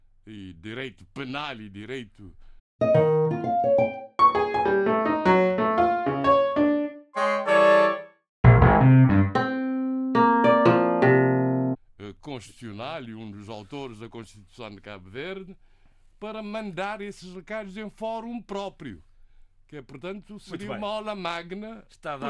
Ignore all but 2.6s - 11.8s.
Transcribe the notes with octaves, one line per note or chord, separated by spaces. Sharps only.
D#5
D#3
F4
F5
C#5
G5
C#6
G#4
G#5
G3
A3
D#4
F#3
A3
F4
C#3
C#5
D4
G#3 C#5 G5 C6
E3 G3 G#4 A4 C#5 D5
A#1
G#1
C3
G2
C4
A#3
D5
F3
C3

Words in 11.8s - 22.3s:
uh, constitucional, e um dos autores da Constituição de Cabo Verde, para mandar esses recados em fórum próprio que é, portanto, seria uma aula magna, Está dado...